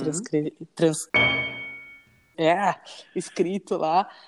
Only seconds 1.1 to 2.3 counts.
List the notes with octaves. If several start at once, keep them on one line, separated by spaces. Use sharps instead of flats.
C#7 G7